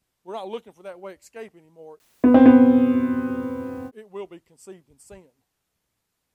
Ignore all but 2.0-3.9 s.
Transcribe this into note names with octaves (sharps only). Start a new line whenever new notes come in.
B3
C4
B3